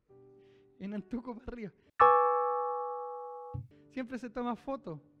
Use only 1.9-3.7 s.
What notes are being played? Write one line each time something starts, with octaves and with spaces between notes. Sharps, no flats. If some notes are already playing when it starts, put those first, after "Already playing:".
B4 G#5 C#6 D6 E6 A6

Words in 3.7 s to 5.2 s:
siempre se toma foto.